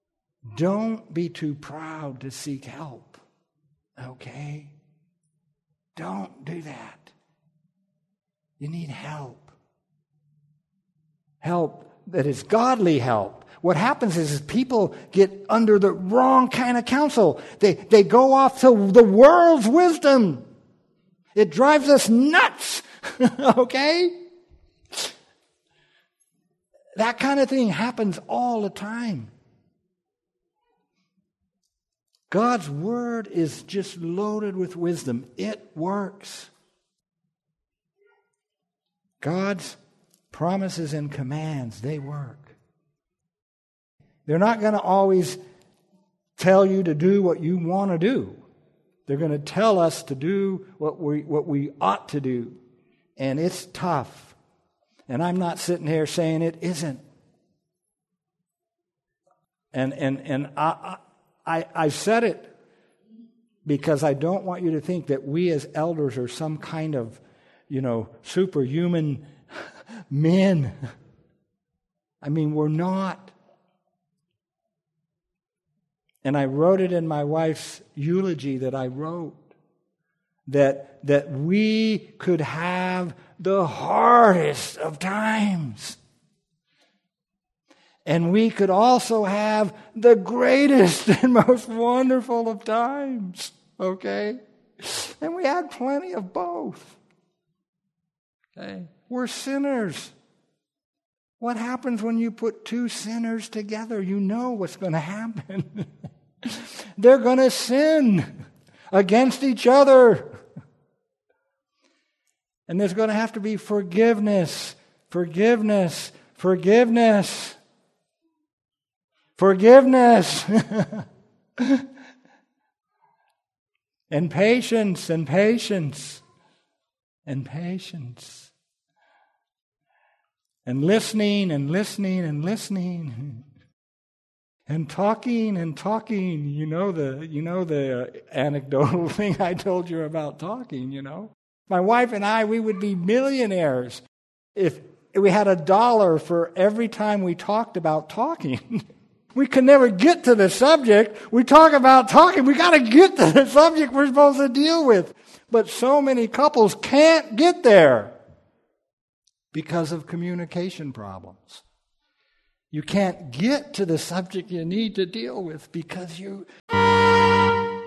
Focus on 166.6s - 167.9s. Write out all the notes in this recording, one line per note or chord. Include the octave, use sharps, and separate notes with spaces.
G2 A#4 B5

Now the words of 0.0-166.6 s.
don't be too proud to seek help. Okay? Don't do that. You need help. Help that is godly help. What happens is, is people get under the wrong kind of counsel. They, they go off to the world's wisdom. It drives us nuts. okay? That kind of thing happens all the time. God's word is just loaded with wisdom. It works. God's promises and commands, they work. They're not going to always tell you to do what you want to do. They're going to tell us to do what we, what we ought to do. And it's tough. And I'm not sitting here saying it isn't. And, and, and I, I, I said it because I don't want you to think that we as elders are some kind of, you know, superhuman men. I mean, we're not. And I wrote it in my wife's eulogy that I wrote that, that we could have the hardest of times. And we could also have the greatest and most wonderful of times. Okay? And we had plenty of both. Okay? We're sinners. What happens when you put two sinners together? You know what's going to happen. They're going to sin against each other. And there's going to have to be forgiveness, forgiveness, forgiveness. Forgiveness. and patience and patience and patience. And listening and listening and listening. And talking and talking. You know the you know the uh, anecdotal thing I told you about talking, you know. My wife and I, we would be millionaires if we had a dollar for every time we talked about talking. we can never get to the subject. We talk about talking. We got to get to the subject we're supposed to deal with. But so many couples can't get there because of communication problems. You can't get to the subject you need to deal with because you,